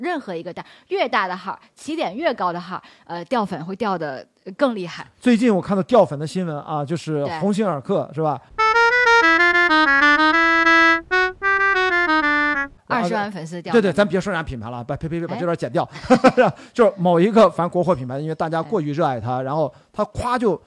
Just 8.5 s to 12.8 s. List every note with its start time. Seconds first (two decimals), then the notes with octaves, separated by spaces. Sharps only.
8.59 A4
8.74 A#4
8.91 B4
9.06 A#4
9.22 E4
9.39 F4
9.53 F4
9.69 D#4
9.86 C#4
10.01 D4
10.17 D#4
10.33 E4
10.65 E4
11.12 F#4
11.43 G4
11.59 G4
11.74 F#4
11.90 F4
12.07 D#4
12.22 D4
12.55 C#4